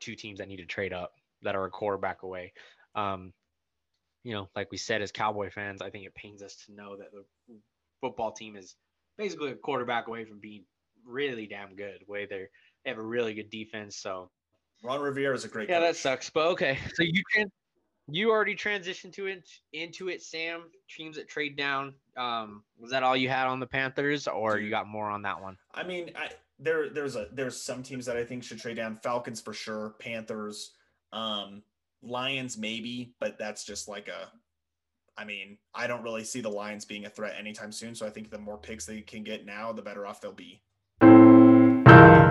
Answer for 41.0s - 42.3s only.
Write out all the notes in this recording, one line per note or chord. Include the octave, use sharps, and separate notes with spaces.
A2 C4
C#2 G2 E3 A#4 E6 G6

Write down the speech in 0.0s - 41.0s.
two teams that need to trade up that are a quarterback away. Um, you know, like we said as Cowboy fans, I think it pains us to know that the football team is basically a quarterback away from being really damn good. Way they they have a really good defense, so Ron Rivera is a great yeah, that sucks. But okay, so you can you already transitioned to it into it, Sam. Teams that trade down. Um, was that all you had on the Panthers, or you got more on that one? I mean, I there there's a there's some teams that I think should trade down. Falcons for sure, Panthers, um, Lions maybe, but that's just like a. I mean, I don't really see the Lions being a threat anytime soon. So I think the more picks they can get now, the better off they'll be.